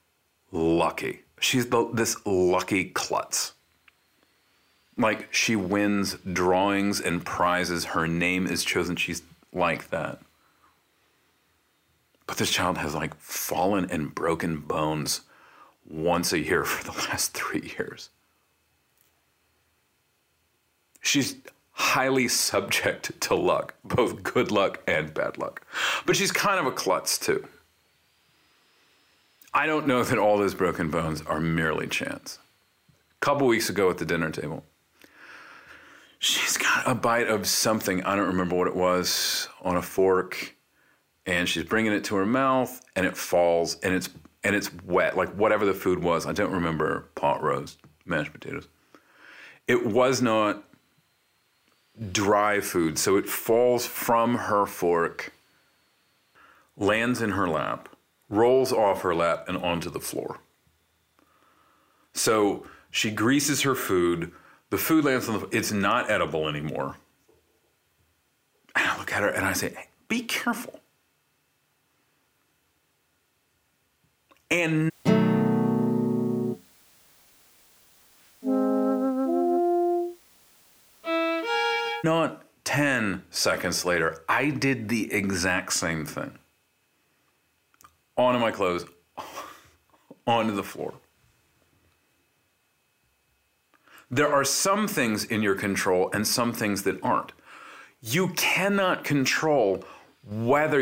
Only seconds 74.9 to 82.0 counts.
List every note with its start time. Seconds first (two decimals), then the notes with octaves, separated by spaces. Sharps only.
75.05 B2 D#3 F#3 A3
78.44 G#3 C4
79.27 F4
81.05 E4
81.45 A#4 G#5